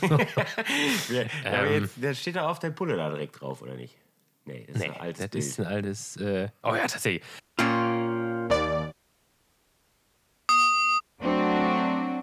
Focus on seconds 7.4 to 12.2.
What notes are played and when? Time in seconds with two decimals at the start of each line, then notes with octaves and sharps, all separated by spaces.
7.59 A#2 A#3 C#4 F4 G5 C6
8.50 D#2 D5
10.49 D#6
11.23 F#3 A3 C4 D4 F#4